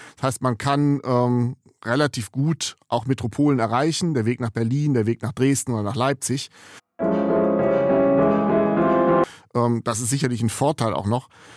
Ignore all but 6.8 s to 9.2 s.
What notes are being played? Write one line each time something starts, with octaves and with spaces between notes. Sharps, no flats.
F3 G#3 C#4 E4
F3 G#3 C#4 E4
C#3 G3 C#4 E4
C#3 G3 C#4 E4
E3 G#3 E4
E3 G#3 E4
E3 G3 C4 F4
E3 G3 C4 F4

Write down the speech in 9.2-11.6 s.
Ähm, das ist sicherlich ein Vorteil auch noch.